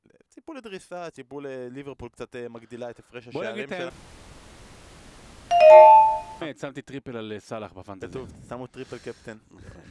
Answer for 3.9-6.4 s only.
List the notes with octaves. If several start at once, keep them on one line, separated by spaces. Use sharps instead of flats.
F5
D#5
A5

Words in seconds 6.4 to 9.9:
האמת, שמתי triple על אה, סאלח ב fantasy. כתוב, שמו triple captain.